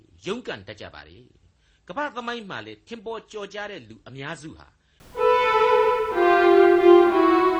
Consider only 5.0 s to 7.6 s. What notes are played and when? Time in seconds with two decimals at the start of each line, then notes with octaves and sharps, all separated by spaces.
5.17 A4 B4
6.14 F4 G4
6.78 F4 G4
7.10 E4 F#4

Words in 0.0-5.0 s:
ရုန်းကန်တတ်ကြပါလေကမ္ဘာသမိုင်းမှာလေထင်ပေါ်ကြော်ကြားတဲ့လူအများစုဟာ